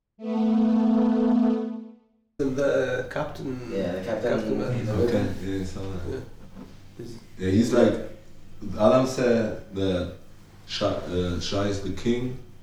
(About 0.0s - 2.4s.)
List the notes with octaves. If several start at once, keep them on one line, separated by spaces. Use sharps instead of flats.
A3 B3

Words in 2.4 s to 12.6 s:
him the captain. Yeah, the captain. captain okay. okay. Yeah, yeah, he's like Adam said that Shai, uh, Shai is the king